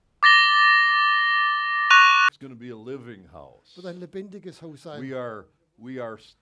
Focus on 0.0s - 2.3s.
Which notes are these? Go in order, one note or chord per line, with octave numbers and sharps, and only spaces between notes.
D6 A6 A#6 G7
C#6 F#6 A#6 D#7 F7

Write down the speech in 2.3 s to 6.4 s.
It's going to be a living house. wird ein lebendiges Haus sein. We are we are